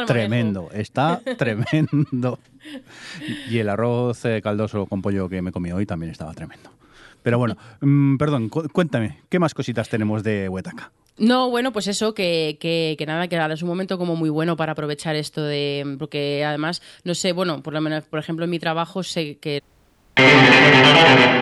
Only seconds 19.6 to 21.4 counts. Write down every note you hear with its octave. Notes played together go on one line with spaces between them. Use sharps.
C3
D3
C3
B2
C3
D3
C3
D3
E3
C3
B2